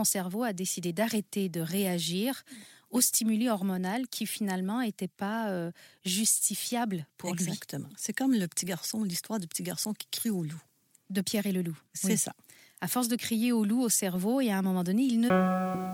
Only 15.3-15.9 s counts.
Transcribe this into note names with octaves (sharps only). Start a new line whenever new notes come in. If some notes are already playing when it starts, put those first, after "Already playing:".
Already playing: F#3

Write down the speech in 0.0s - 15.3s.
cerveau a décidé d'arrêter de réagir au stimuli hormonal qui finalement n'était pas euh, justifiable pour Exactement. lui. Exactement. C'est comme le petit garçon, l'histoire du petit garçon qui crie au loup. De Pierre et le loup. C'est ça. À force de crier au loup au cerveau, et à un moment donné, il ne